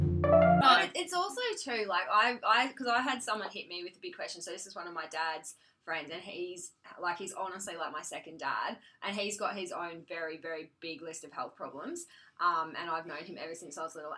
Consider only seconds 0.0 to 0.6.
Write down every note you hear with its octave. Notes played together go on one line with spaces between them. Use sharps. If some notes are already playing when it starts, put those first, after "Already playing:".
Already playing: F2 D3 F3
D5
E5
F5